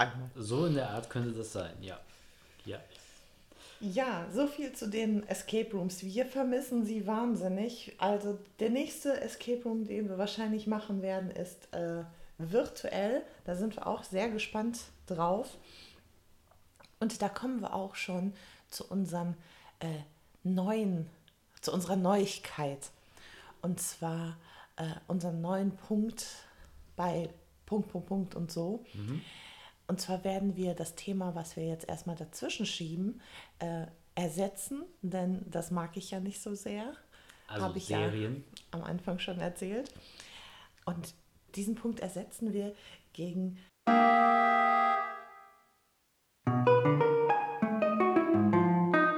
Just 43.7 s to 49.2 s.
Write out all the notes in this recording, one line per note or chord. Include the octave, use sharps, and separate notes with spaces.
A#3 G4 G#4 E5
B2
B4
D3
A#4
G#5
A3
D#5
F#4
E4
G#2
F3
D#4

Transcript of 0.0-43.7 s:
einmal. So in der Art könnte das sein, ja. Ja. Ja, so viel zu den Escape Rooms. Wir vermissen sie wahnsinnig. Also der nächste Escape Room, den wir wahrscheinlich machen werden, ist äh, virtuell. Da sind wir auch sehr gespannt drauf. Und da kommen wir auch schon zu unserem äh, neuen, zu unserer Neuigkeit. Und zwar äh, unserem neuen Punkt bei Punkt, Punkt, Punkt und so. Und zwar werden wir das Thema, was wir jetzt erstmal dazwischen schieben, äh, ersetzen, denn das mag ich ja nicht so sehr. Also Habe ich Serien. ja am Anfang schon erzählt. Und diesen Punkt ersetzen wir gegen